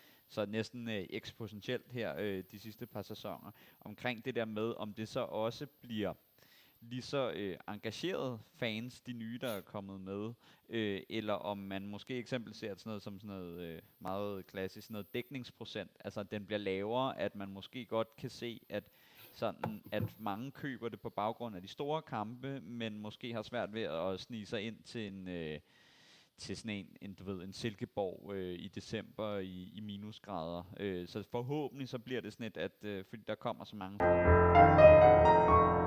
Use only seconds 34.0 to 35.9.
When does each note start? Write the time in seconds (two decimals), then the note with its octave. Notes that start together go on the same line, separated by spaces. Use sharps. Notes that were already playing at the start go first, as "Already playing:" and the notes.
Already playing: F1 F2 D#5
34.24 F1
34.55 D#3 F5
34.78 D#5
34.86 F1
35.01 F#5
35.17 F1
35.25 A#5
35.48 F1 C#6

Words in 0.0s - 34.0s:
så næsten øh, eksponentielt her øh, de sidste par sæsoner, omkring det der med, om det så også bliver lige så øh, engagerede fans, de nye, der er kommet med, øh, eller om man måske eksempel ser sådan noget som sådan noget øh, meget klassisk, sådan noget dækningsprocent, altså at den bliver lavere, at man måske godt kan se, at sådan at mange køber det på baggrund af de store kampe, men måske har svært ved at snige sig ind til en øh, til sådan en, en, du ved, en Silkeborg øh, i december i, i minusgrader. Øh, så forhåbentlig så bliver det sådan et, at øh, fordi der kommer så mange,